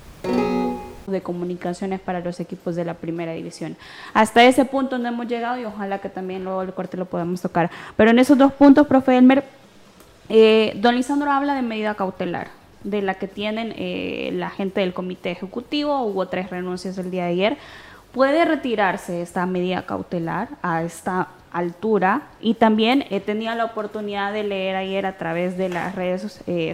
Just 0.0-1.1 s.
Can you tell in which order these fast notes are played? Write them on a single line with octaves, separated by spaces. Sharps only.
F#3 B3 G4 G#4